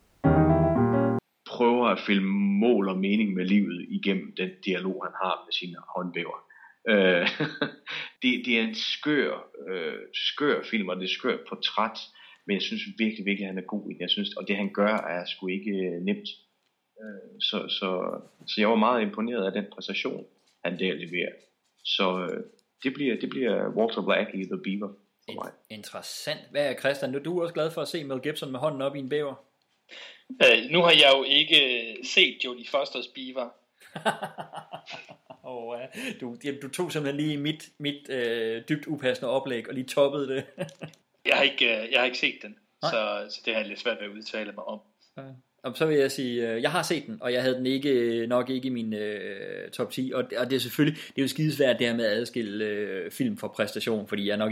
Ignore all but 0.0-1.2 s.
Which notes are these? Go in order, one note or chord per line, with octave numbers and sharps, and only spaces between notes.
E2 D#3 G3 C#4
D#4
E4
E4
A#2 G3
C#4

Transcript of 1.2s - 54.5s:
prøver at filme mål og mening med livet igennem den dialog, han har med sine håndbæver. Øh, det, det er en skør, øh, skør film, og det er et skørt portræt, men jeg synes virkelig, virkelig, at han er god i det. Jeg synes, og det han gør, er sgu ikke øh, nemt. Øh, så, så, så jeg var meget imponeret af den præstation, han der leverer. Så øh, det, bliver, det bliver Walter Black i The Beaver for mig. Interessant. Hvad er Christian? Nu er du også glad for at se Mel Gibson med hånden op i en bæver. Øh, nu har jeg jo ikke set Jodie Fosters Beaver. Oh, du, jamen, du tog simpelthen lige mit, mit øh, dybt upassende oplæg og lige toppede det. Jeg har ikke, øh, jeg har ikke set den, så, så det har jeg lidt svært ved at udtale mig om. Og så vil jeg sige, øh, jeg har set den, og jeg havde den ikke øh, nok ikke i min øh, top 10, og, og det er selvfølgelig, det er jo skidesvært det her med at adskille øh, film fra præstation, fordi jeg er nok